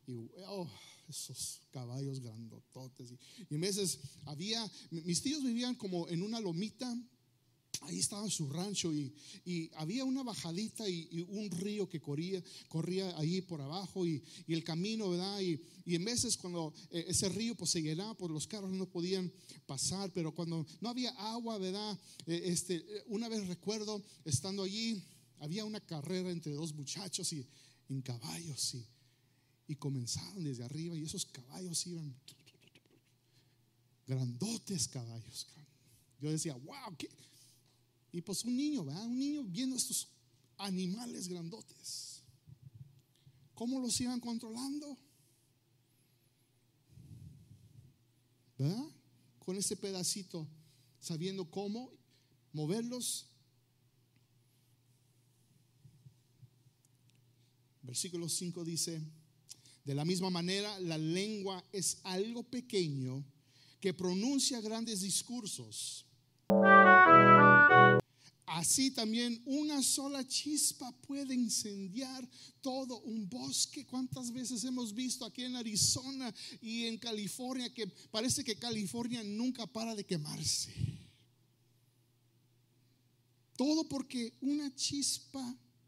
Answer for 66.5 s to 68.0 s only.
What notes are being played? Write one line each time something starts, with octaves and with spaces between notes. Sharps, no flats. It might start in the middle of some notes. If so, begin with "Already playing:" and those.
Already playing: A2 G3
G4
F#4
E2 B2 G3 E4
D4
E2 B2 G3 F#4